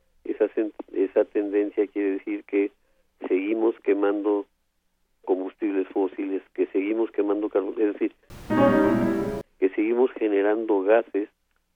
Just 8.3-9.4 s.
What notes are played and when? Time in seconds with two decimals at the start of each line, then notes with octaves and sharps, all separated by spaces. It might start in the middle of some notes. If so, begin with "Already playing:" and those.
8.50 B2 D#4
8.57 C#4
8.61 D#4
8.67 G3
8.72 D#4
8.83 B2 E4
9.01 G3 E4
9.18 C#3